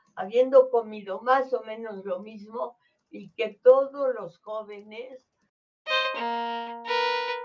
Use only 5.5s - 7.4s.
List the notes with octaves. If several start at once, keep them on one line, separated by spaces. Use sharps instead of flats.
C5 D#5
A#3
A#4 B4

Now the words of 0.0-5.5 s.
habiendo comido más o menos lo mismo, y que todos los jóvenes